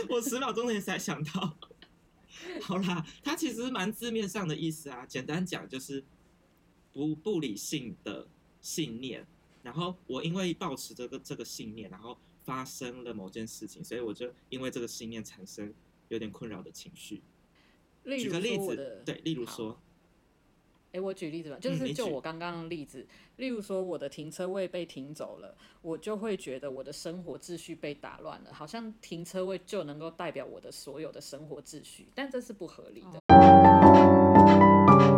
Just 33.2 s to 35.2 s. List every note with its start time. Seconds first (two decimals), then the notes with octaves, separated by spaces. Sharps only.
33.29 F#2 E3 G3 C#4 G5
33.47 G5
33.65 A5
33.82 G2 F#3 C#4 E4 A5
34.35 G2 E3 G3 D4 A5
34.61 B5
34.88 C#3 G3 C#4 D6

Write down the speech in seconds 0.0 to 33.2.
我十秒钟前才想到。好啦，它其实蛮字面上的意思啊，简单讲就是不不理性的信念。然后我因为抱持这个这个信念，然后发生了某件事情，所以我就因为这个信念产生有点困扰的情绪。举个例子，对，例如说，哎，我举例子吧，就是就我刚刚的例子，嗯、例如说我的停车位被停走了，我就会觉得我的生活秩序被打乱了，好像停车位就能够代表我的所有的生活秩序，但这是不合理的。